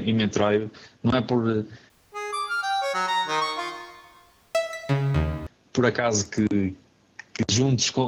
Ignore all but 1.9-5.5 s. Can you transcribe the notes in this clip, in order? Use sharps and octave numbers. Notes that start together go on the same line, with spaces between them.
G#4
D6
F6
G5
C#5
F#3
A#5
D#3
C#6
F4
E5
B6
C#3
D#2